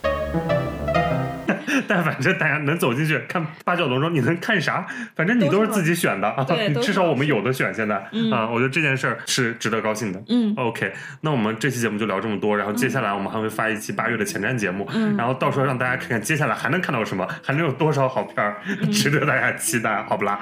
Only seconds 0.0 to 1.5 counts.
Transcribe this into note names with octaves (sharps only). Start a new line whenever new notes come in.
D2 C#5 D#5
D2
E3
C3 D5 E5
D2
D2
E5
E3 D#5 F5
C3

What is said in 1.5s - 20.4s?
但反正大家能走进去看八角笼中，你能看啥？反正你都是自己选的啊对，至少我们有的选。现在嗯啊，我觉得这件事儿是值得高兴的。嗯 OK，那我们这期节目就聊这么多，然后接下来我们还会发一期八月的前瞻节目，嗯然后到时候让大家看看接下来还能看到什么，还能有多少好片儿，值得大家期待，好不啦？